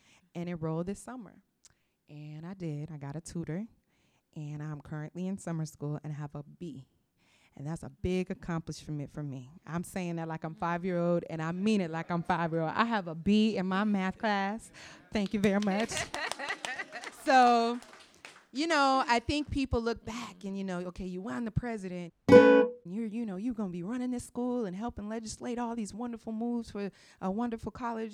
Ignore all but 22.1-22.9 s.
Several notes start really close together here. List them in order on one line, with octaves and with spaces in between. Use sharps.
C#4 B4 A3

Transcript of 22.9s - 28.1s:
and you're, you know, you're gonna be running this school and helping legislate all these wonderful moves for a wonderful college.